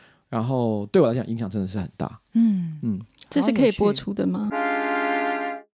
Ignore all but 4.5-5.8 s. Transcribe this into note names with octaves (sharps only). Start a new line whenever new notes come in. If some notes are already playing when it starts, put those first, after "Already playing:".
G#3 C#4 D4 F4 G4 F5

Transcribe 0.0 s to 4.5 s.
然后对我来讲影响真的是很大。嗯，嗯，这是可以播出的吗？